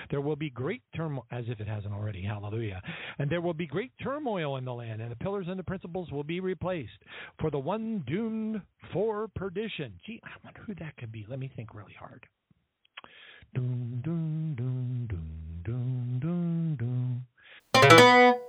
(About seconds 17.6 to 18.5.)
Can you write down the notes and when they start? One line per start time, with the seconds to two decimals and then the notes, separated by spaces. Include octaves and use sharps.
17.74 C4
17.82 C#3
17.90 E3
17.98 B3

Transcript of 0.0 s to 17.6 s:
There will be great turmoil, as if it hasn't already, hallelujah. And there will be great turmoil in the land, and the pillars and the principles will be replaced. For the one doomed for perdition. Gee, I wonder who that could be. Let me think really hard. Doom, doom, doom, doom, doom, doom, doom.